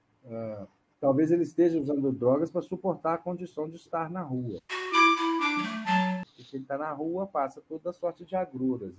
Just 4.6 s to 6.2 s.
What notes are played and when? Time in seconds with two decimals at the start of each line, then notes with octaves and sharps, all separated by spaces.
4.70 F#4
4.93 E4 D6
5.16 E4
5.40 D4 D6
5.58 F#3
5.63 A3
5.86 F#3 A5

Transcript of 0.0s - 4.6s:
uh, talvez ele esteja usando drogas para suportar a condição de estar na rua.